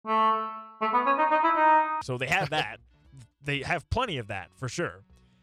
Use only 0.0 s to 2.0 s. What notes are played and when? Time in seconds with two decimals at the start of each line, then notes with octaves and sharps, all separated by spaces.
0.07 A3
0.81 A3
0.93 B3
1.06 C#4
1.18 D#4
1.31 D#4
1.43 E4
1.56 D#4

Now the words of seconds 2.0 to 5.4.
So they have that. they have plenty of that for sure.